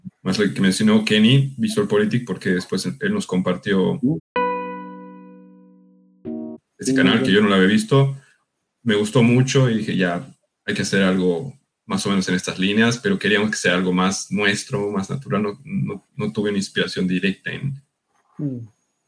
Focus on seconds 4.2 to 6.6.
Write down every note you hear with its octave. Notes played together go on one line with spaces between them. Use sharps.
F#3 B3 D4 B4
A#3 D#4 F#4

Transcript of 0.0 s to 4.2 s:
más lo que mencionó Kenny, Visual Politic, porque después él nos compartió